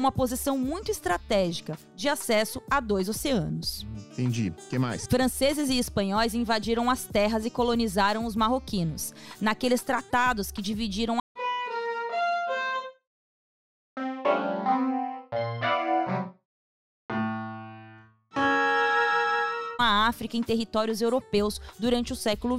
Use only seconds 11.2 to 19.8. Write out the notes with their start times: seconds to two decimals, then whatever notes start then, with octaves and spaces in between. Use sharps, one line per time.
11.37 B4
11.69 A#4
12.11 F5
12.48 C5
13.97 C4
14.25 F3 G3 A3 C#4 D4
14.66 B3 C4
15.32 A#2 C6
15.61 B3 E4 D5 F5 F#5
16.06 C3 F#3 G3
17.10 A2
18.36 C#4 A#4 G#5 E6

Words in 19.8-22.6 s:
a África em territórios europeus durante o século